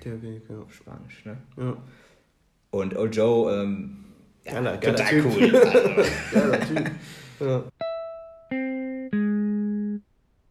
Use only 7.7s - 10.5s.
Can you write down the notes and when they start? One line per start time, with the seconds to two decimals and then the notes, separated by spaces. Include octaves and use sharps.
7.81 E5
8.51 C4
9.13 G#3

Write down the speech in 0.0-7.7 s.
Der Weg, ja. Auf Spanisch, ne? ja. Und Old Joe, ähm, ja, Geiler- geiler total Typ. cool. Also, Geiler Typ. Ja.